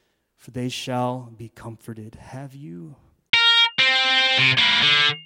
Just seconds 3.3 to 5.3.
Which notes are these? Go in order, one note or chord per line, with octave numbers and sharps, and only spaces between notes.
A#4
C4
C3
A#3 B4
D3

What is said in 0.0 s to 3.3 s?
for they shall be comforted. Have you